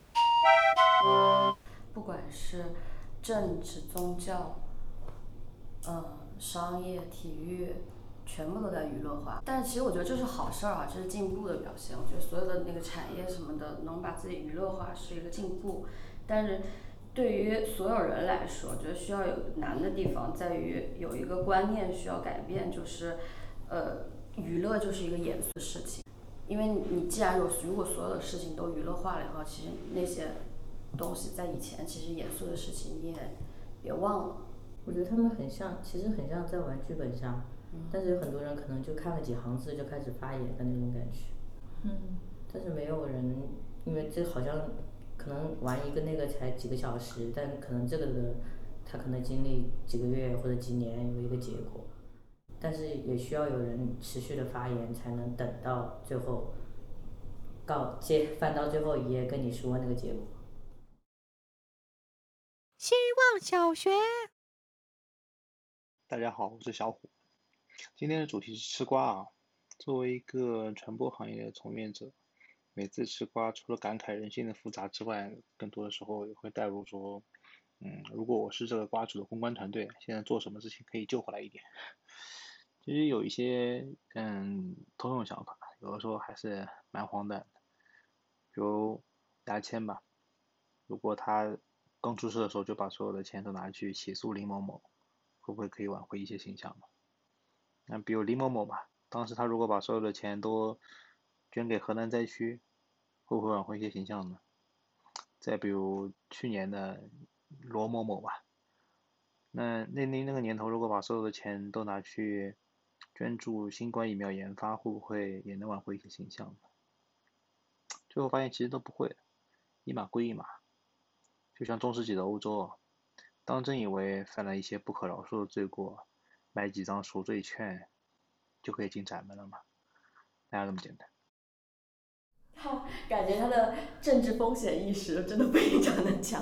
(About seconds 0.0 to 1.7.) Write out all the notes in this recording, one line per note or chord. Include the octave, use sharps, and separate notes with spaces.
A#5
E5 G5
E5 F#5 C6
C3 G3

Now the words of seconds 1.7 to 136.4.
不管是政治、宗教，嗯，商业、体育。全部都在娱乐化，但是其实我觉得这是好事儿啊，这是进步的表现。我觉得所有的那个产业什么的，能把自己娱乐化是一个进步。但是对于所有人来说，我觉得需要有难的地方在于有一个观念需要改变，就是呃，娱乐就是一个严肃的事情。因为你既然有，如果所有的事情都娱乐化了以后，其实那些东西在以前其实严肃的事情你也别忘了。我觉得他们很像，其实很像在玩剧本杀。但是有很多人可能就看了几行字就开始发言的那种感觉，嗯，但是没有人，因为这好像可能玩一个那个才几个小时，但可能这个的他可能经历几个月或者几年有一个结果，但是也需要有人持续的发言才能等到最后，告接翻到最后一页跟你说那个结果。希望小学，大家好，我是小虎。今天的主题是吃瓜啊。作为一个传播行业的从业者，每次吃瓜，除了感慨人性的复杂之外，更多的时候也会带入说，嗯，如果我是这个瓜主的公关团队，现在做什么事情可以救回来一点？其实有一些嗯通用想法，有的时候还是蛮荒诞的。比如牙签吧，如果他刚出事的时候就把所有的钱都拿去起诉林某某，会不会可以挽回一些形象呢？那比如李某某吧，当时他如果把所有的钱都捐给河南灾区，会不会挽回一些形象呢？再比如去年的罗某某吧，那那那那个年头，如果把所有的钱都拿去捐助新冠疫苗研发，会不会也能挽回一些形象呢？最后发现其实都不会，一码归一码。就像中世纪的欧洲，当真以为犯了一些不可饶恕的罪过。买几张赎罪券就可以进宅门了吗？哪有那么简单？他 感觉他的政治风险意识真的非常的强。